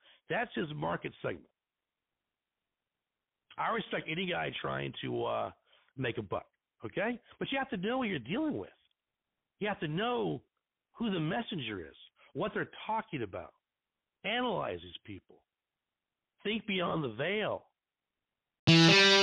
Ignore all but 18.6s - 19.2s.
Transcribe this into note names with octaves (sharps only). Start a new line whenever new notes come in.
E3
G3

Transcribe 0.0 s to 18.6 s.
That's his market segment. I respect any guy trying to uh, make a buck, okay? But you have to know what you're dealing with. You have to know who the messenger is, what they're talking about. Analyze these people. Think beyond the veil.